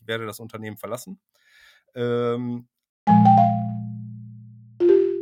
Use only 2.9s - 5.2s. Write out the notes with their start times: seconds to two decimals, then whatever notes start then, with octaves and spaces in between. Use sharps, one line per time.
3.07 A#2 F3 G#3 G#5
3.25 G5
3.38 F5
4.80 F4
4.89 G4